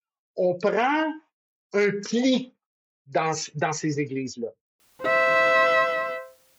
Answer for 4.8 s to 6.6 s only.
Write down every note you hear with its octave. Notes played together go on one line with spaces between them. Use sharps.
C5 E5